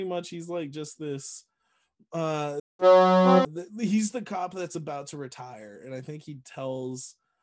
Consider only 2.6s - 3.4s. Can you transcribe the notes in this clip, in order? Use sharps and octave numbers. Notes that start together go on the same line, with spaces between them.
F#3
C4